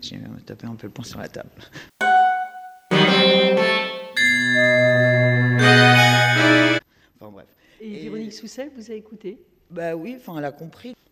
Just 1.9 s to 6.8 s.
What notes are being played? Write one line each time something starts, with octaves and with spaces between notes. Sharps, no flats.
F#5
D#3 F#3 G3 B3
C4
A3
B2 G#6 A6 C7
D#5
B3 G#4 D#5 F#5 G6
G#5 F#6 C#7 F#7
D#4 E4 G#4 D5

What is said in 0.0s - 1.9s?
tapé un peu le poing sur la table.